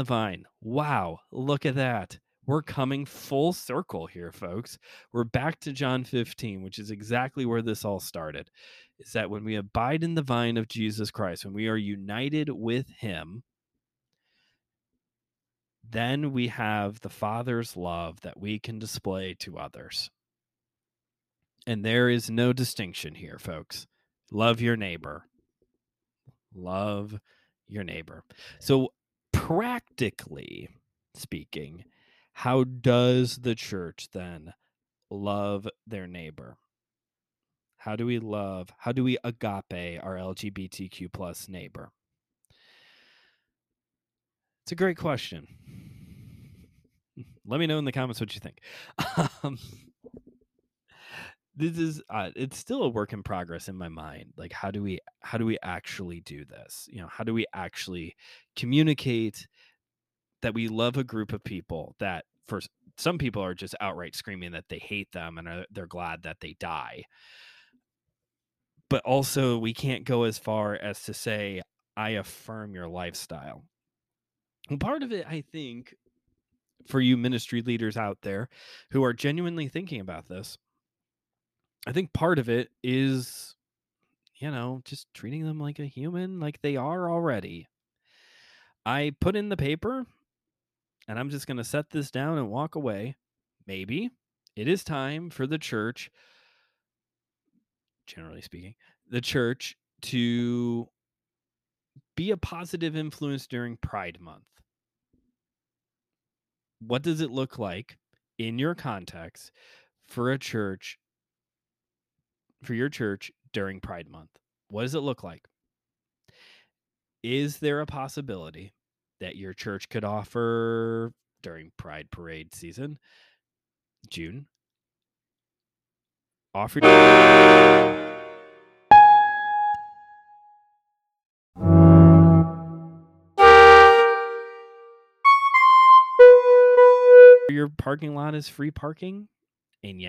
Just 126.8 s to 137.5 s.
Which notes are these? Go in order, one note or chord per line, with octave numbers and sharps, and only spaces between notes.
D#2 A#2 F#3 D#4 G4
G#5
F#2 E3
G4 A#4
C#6
C6
B4
B4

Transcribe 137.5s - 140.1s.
your parking lot as free parking and you